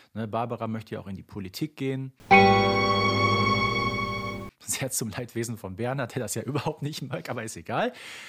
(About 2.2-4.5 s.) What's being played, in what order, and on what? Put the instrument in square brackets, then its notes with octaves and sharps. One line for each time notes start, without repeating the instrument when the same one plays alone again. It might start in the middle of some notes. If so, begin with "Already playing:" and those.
[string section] G#1 A#2 C#6 [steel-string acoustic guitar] G3 B4 [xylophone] G5 C#7 D#7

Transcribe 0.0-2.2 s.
Ne, Barbara möchte ja auch in die Politik gehen.